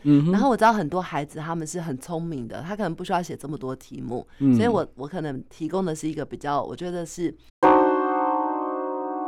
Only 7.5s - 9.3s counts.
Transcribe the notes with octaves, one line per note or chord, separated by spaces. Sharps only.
D4 D#4 F#4 C5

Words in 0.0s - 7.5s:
嗯，然后我知道很多孩子他们是很聪明的，他可能不需要写这么多题目。嗯，所以我我可能提供的是一个比较，我觉得是